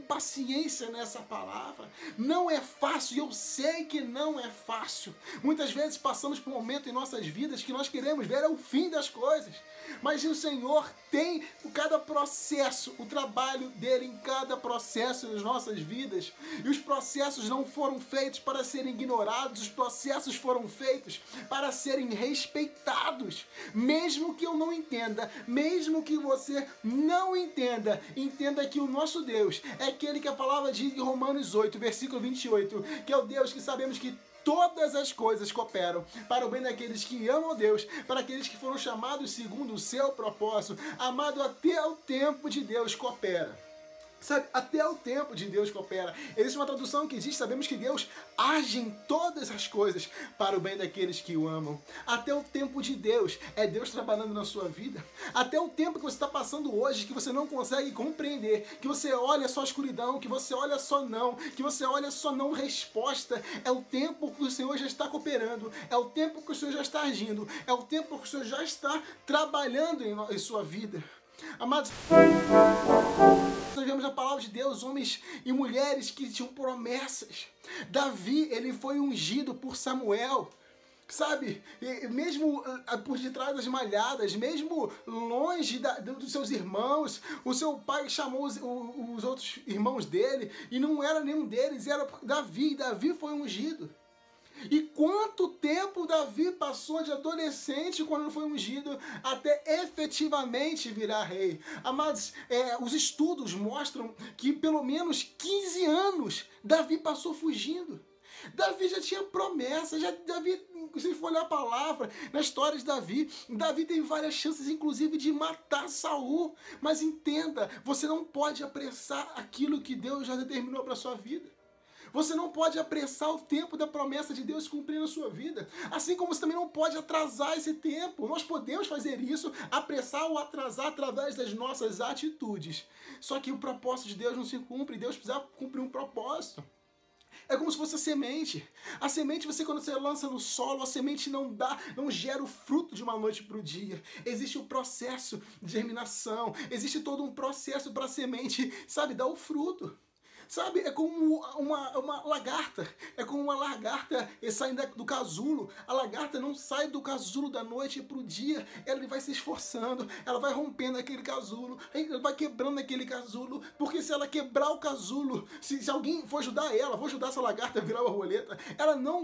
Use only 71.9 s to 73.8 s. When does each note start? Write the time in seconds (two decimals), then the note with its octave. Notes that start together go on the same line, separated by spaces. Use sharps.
72.11 G2 E3 B3 E4
72.46 G2 E3 A3 E4
72.82 F#1 F#2 D3 A3
73.17 F#2 E3 A3 E4 G4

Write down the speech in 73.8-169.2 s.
nós vemos a palavra de Deus, homens e mulheres que tinham promessas. Davi, ele foi ungido por Samuel. Sabe, mesmo ah, por detrás das malhadas, mesmo longe da, dos seus irmãos, o seu pai chamou os, os outros irmãos dele e não era nenhum deles, era Davi. Davi foi ungido. E quanto tempo Davi passou de adolescente quando foi ungido até efetivamente virar rei? Amados, é, os estudos mostram que pelo menos 15 anos Davi passou fugindo. Davi já tinha promessa, já Davi, se for olhar a palavra, na história de Davi, Davi tem várias chances, inclusive, de matar Saul. Mas entenda, você não pode apressar aquilo que Deus já determinou para sua vida. Você não pode apressar o tempo da promessa de Deus cumprir na sua vida. Assim como você também não pode atrasar esse tempo. Nós podemos fazer isso, apressar ou atrasar através das nossas atitudes. Só que o propósito de Deus não se cumpre. Deus precisa cumprir um propósito. É como se fosse a semente. A semente, você quando você lança no solo, a semente não dá, não gera o fruto de uma noite para o dia. Existe o processo de germinação, existe todo um processo para a semente, sabe, dar o fruto. Sabe, é como uma, uma lagarta. É como uma lagarta saindo do casulo. A lagarta não sai do casulo da noite para o dia. Ela vai se esforçando, ela vai rompendo aquele casulo, ela vai quebrando aquele casulo. Porque se ela quebrar o casulo, se, se alguém for ajudar ela, for ajudar essa lagarta a virar borboleta, ela não